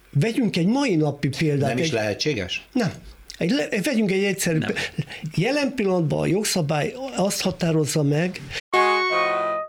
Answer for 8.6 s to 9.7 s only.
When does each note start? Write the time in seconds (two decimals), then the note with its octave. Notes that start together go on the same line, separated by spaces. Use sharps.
8.74 G#3 F#4 C#6
9.10 A2 F3 D#5